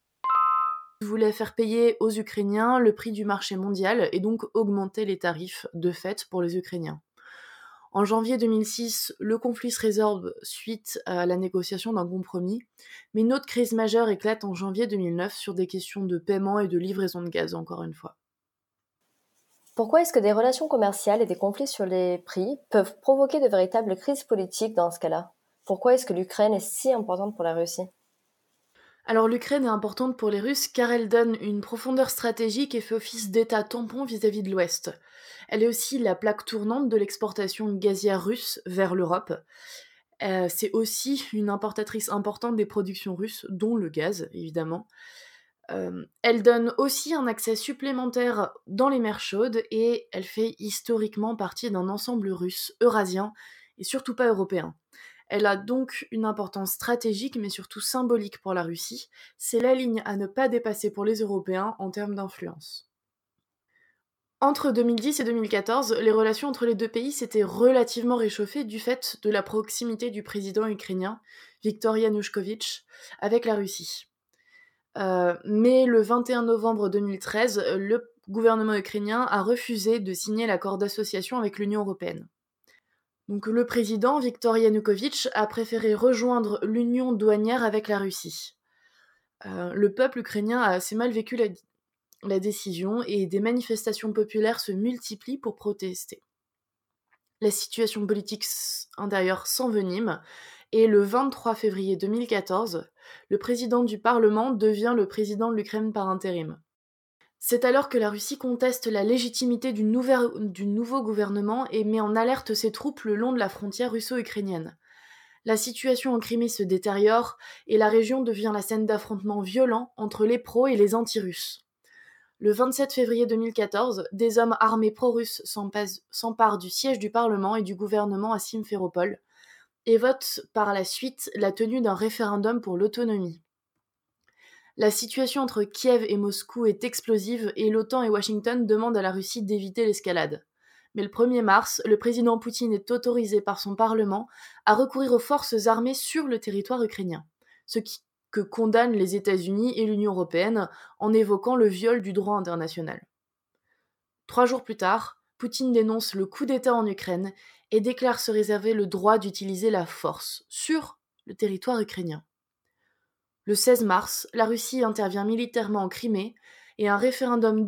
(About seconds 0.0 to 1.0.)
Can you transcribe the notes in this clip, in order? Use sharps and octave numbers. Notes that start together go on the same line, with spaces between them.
C6
E6
D#6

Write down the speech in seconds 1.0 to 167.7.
voulaient faire payer aux Ukrainiens le prix du marché mondial et donc augmenter les tarifs de fait pour les Ukrainiens. En janvier 2006, le conflit se résorbe suite à la négociation d'un compromis, mais une autre crise majeure éclate en janvier 2009 sur des questions de paiement et de livraison de gaz, encore une fois. Pourquoi est-ce que des relations commerciales et des conflits sur les prix peuvent provoquer de véritables crises politiques dans ce cas-là? Pourquoi est-ce que l'Ukraine est si importante pour la Russie? Alors l'Ukraine est importante pour les Russes car elle donne une profondeur stratégique et fait office d'état tampon vis-à-vis de l'Ouest. Elle est aussi la plaque tournante de l'exportation gazière russe vers l'Europe. Euh, c'est aussi une importatrice importante des productions russes, dont le gaz, évidemment. Euh, elle donne aussi un accès supplémentaire dans les mers chaudes et elle fait historiquement partie d'un ensemble russe, eurasien et surtout pas européen. Elle a donc une importance stratégique mais surtout symbolique pour la Russie. C'est la ligne à ne pas dépasser pour les Européens en termes d'influence. Entre 2010 et 2014, les relations entre les deux pays s'étaient relativement réchauffées du fait de la proximité du président ukrainien, Viktor Yanukovych, avec la Russie. Euh, mais le 21 novembre 2013, le gouvernement ukrainien a refusé de signer l'accord d'association avec l'Union européenne. Donc le président Viktor Yanukovych a préféré rejoindre l'union douanière avec la Russie. Euh, le peuple ukrainien a assez mal vécu la, la décision et des manifestations populaires se multiplient pour protester. La situation politique intérieure s'envenime et le 23 février 2014, le président du Parlement devient le président de l'Ukraine par intérim. C'est alors que la Russie conteste la légitimité du, nouveau gouvernement et met en alerte ses troupes le long de la frontière russo-ukrainienne. La situation en Crimée se détériore et la région devient la scène d'affrontements violents entre les pros et les anti-russes. Le 27 février 2014, des hommes armés pro-russes s'emparent du siège du Parlement et du gouvernement à Simferopol, et vote par la suite la tenue d'un référendum pour l'autonomie. La situation entre Kiev et Moscou est explosive et l'OTAN et Washington demandent à la Russie d'éviter l'escalade. Mais le 1er mars, le président Poutine est autorisé par son Parlement à recourir aux forces armées sur le territoire ukrainien, ce que condamnent les États-Unis et l'Union européenne en évoquant le viol du droit international. Trois jours plus tard, Poutine dénonce le coup d'État en Ukraine et déclare se réserver le droit d'utiliser la force sur le territoire ukrainien. Le 16 mars, la Russie intervient militairement en Crimée et un référendum